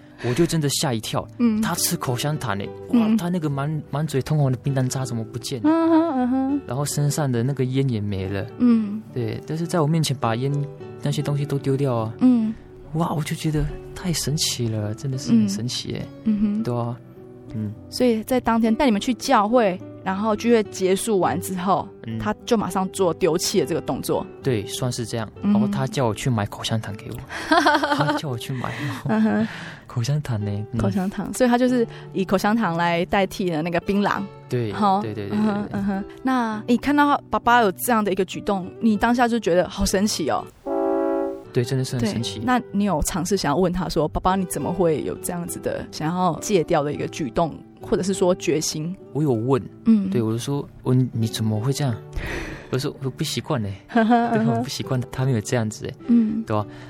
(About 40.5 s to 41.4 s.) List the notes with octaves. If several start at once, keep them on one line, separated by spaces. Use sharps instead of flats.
C#4 E4 G4